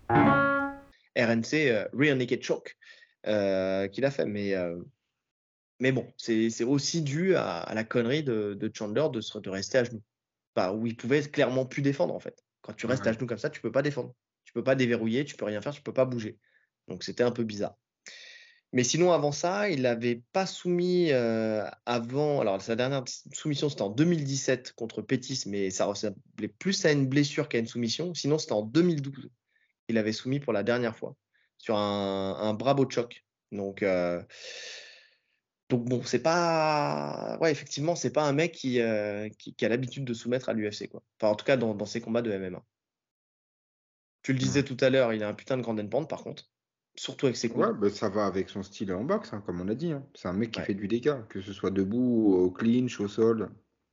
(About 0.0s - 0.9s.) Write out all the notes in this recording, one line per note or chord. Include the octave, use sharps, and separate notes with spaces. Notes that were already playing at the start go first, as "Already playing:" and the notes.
A#2
D3
A3
C#4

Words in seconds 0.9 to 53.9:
RNC Rear Naked Choke qu'il a fait. Mais mais bon, c'est aussi dû à, la connerie de, Chandler de, de rester à genoux où il pouvait clairement plus défendre en fait. Quand tu restes à genoux comme ça, tu peux pas défendre. Tu peux pas déverrouiller, tu peux rien faire, tu peux pas bouger. Donc c'était un peu bizarre. Mais sinon, avant ça, il n'avait pas soumis euh, avant. Alors, sa dernière soumission, c'était en 2017 contre Pétis, mais ça ressemblait plus à une blessure qu'à une soumission. Sinon, c'était en 2012 qu'il avait soumis pour la dernière fois sur un, un Bravo Choc. Donc, euh, donc bon, c'est pas, ouais, effectivement, c'est pas un mec qui, euh, qui, a l'habitude de soumettre à l'UFC, quoi. Enfin, en tout cas, dans, dans ses combats de MMA. Tu le disais tout à l'heure, il a un putain de grand endpoint, par contre. Surtout avec ses coups. Ouais, bah, ça va avec son style en boxe, hein, comme on a dit. Hein. C'est un mec qui fait du dégât, que ce soit debout, au clinch, au sol.